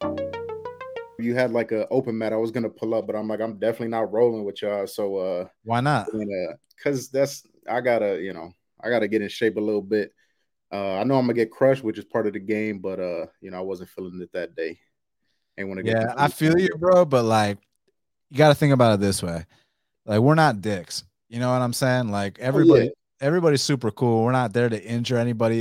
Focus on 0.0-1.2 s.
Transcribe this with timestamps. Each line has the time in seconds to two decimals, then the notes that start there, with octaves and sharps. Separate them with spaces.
0.01 F#2 D#3 F#3 A3 D5
0.18 C#5
0.33 A#4
0.49 A4
0.65 B4
0.81 C5
0.96 A#4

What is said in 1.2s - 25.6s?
You had like an open mat. I was gonna pull up, but I'm like, I'm definitely not rolling with y'all. So uh why not? Because that's I gotta, you know, I gotta get in shape a little bit. Uh I know I'm gonna get crushed, which is part of the game, but uh, you know, I wasn't feeling it that day. And when yeah, I feel you, bro. But like, you got to think about it this way: like, we're not dicks. You know what I'm saying? Like everybody, oh, yeah everybody's super cool. We're not there to injure anybody.